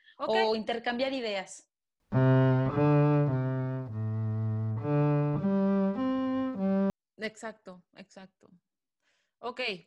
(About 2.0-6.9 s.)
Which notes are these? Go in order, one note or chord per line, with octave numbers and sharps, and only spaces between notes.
C3
D3
C3
A2
D3
G3
C4
G3